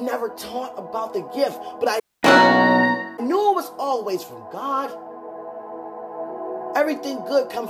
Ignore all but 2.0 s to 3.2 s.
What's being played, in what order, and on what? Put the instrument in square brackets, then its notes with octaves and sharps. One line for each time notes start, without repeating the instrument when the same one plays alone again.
[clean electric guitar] B1 [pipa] A#3 C#4 F#4 [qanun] E4 F#5 A5 [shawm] A#5